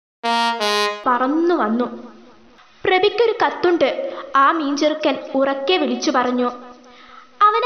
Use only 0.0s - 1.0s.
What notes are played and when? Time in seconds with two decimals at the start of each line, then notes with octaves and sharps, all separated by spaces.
0.24 A#3
0.60 G#3